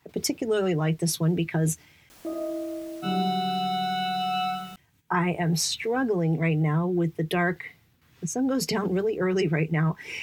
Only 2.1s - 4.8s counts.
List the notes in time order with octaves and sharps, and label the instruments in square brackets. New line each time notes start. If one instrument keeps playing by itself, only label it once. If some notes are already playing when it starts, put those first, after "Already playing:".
[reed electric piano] E4 D#5
[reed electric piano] D3 F#3 G3 [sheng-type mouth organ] F#5 E6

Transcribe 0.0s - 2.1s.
I particularly like this one because